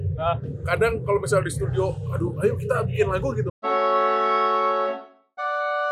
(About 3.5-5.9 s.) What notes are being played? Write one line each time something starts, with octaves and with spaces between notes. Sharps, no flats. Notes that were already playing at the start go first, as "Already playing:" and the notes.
A3 C#4 F#4 C#5 E5
D5 F#5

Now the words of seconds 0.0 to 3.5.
Nah, kadang kalau misalnya di studio aduh ayo kita bikin lagu gitu.